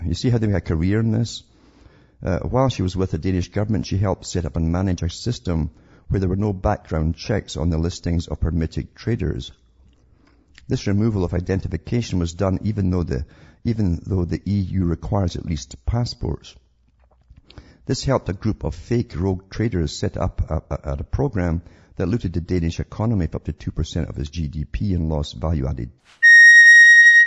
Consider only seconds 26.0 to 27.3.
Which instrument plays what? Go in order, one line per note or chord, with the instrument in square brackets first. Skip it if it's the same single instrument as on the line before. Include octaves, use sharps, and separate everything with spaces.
[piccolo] A#6